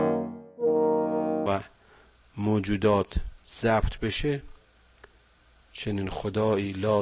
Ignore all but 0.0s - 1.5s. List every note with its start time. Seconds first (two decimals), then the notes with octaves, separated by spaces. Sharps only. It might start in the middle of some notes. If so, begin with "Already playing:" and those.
Already playing: F#2 D#3 A#3
0.60 F#2 D#3 A#3 A#4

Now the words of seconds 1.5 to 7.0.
و موجودات ضبط بشه چنین خدایی لا